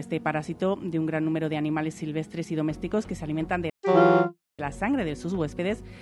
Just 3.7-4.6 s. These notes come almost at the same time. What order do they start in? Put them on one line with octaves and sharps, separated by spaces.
G4 F#3 E3 F4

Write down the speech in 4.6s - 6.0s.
la sangre de sus huéspedes